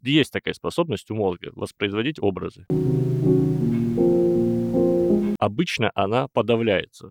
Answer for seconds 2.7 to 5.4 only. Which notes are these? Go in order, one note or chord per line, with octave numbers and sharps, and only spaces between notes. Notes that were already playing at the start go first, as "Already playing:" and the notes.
Already playing: C3 D#3 F#3 C#4 F#4
C3
D#3 F#3 C#4 F#4
A#2
F3 C4 F4 A#4
A#2
F3 C4 F4 A#4
G#3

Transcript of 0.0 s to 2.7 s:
Есть такая способность у мозга воспроизводить образы.